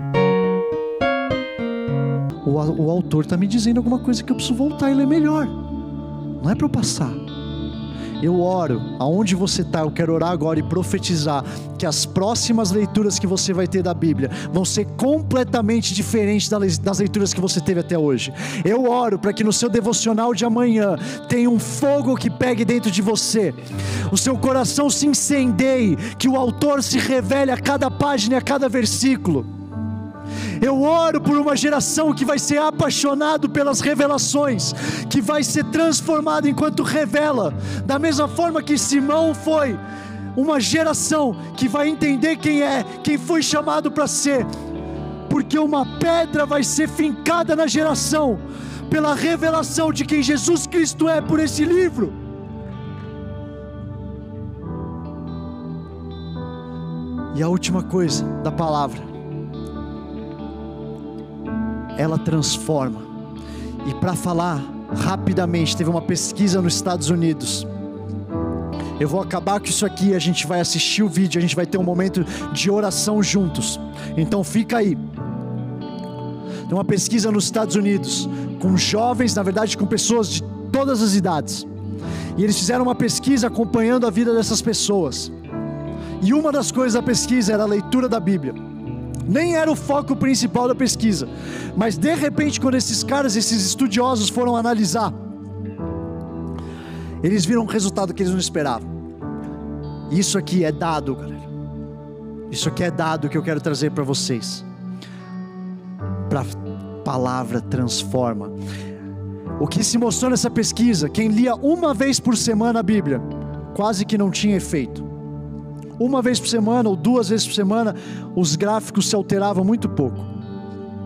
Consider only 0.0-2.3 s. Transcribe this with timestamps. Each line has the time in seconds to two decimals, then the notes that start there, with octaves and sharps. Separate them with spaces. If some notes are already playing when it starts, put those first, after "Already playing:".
Already playing: C#3
0.14 F#3 A#4 C#5
0.44 D#4
0.72 D#4
1.01 C4 C#5 F5
1.31 D#4 C5 D#5
1.59 A#3
1.88 C#3